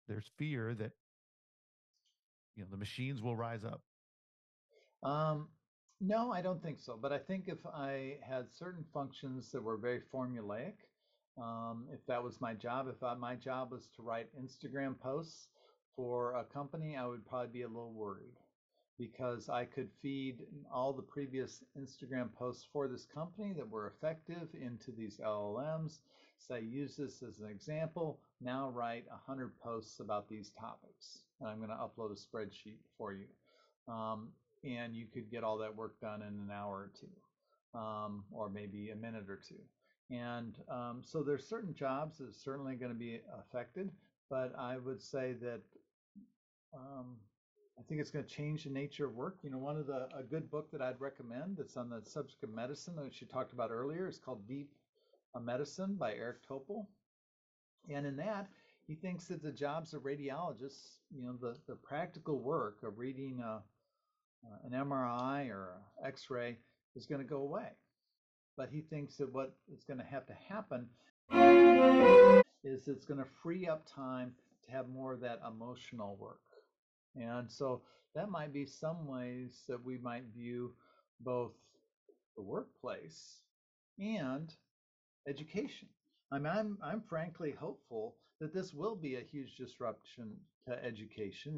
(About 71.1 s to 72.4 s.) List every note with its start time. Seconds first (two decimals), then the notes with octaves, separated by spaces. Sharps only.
71.32 A#3 C#4 F4
71.73 C4
72.02 G3 B4 C5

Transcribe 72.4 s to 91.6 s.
is it's going to free up time to have more of that emotional work. And so that might be some ways that we might view both the workplace and education. I mean, I'm, I'm frankly hopeful that this will be a huge disruption to education